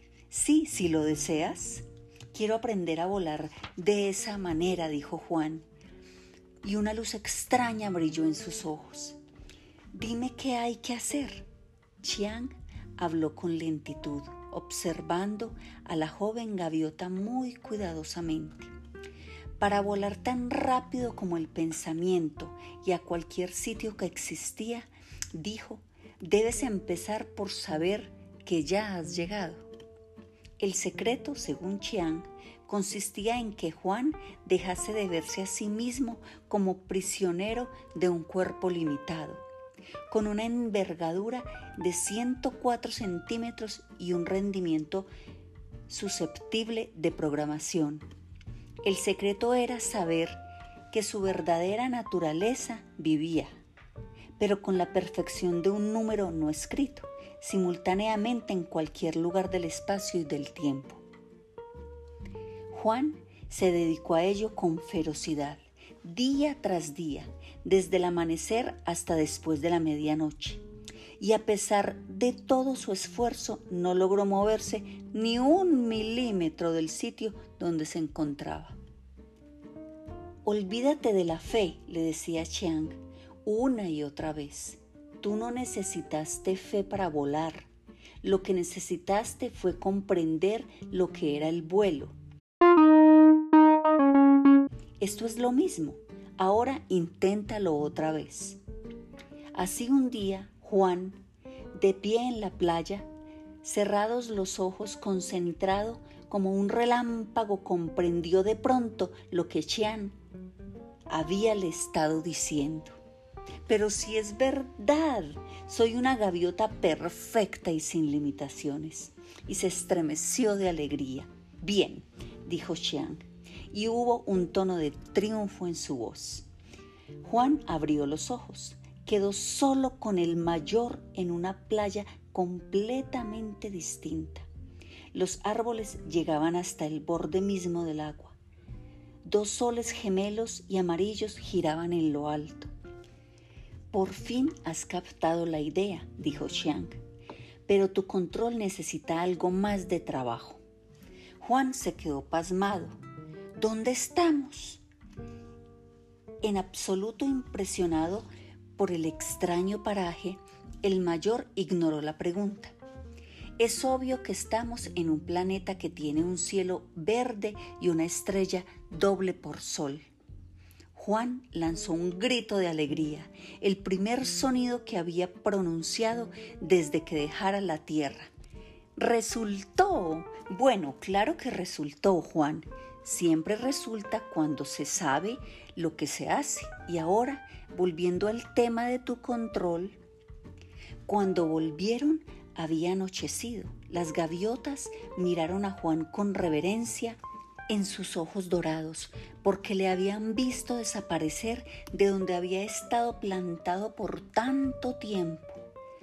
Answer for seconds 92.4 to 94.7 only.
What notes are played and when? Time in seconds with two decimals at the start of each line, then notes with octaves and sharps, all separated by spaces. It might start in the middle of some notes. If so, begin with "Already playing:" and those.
92.61 F4
92.77 D#4
93.53 D#4
93.84 D#4
93.99 C#4
94.14 C#4
94.45 C#4